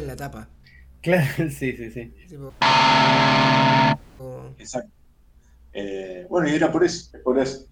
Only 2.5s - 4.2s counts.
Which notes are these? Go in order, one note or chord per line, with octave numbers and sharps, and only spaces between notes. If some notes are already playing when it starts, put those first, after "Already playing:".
D2 C3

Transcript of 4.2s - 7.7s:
Exacto. Eh, bueno, y era por eso, por eso.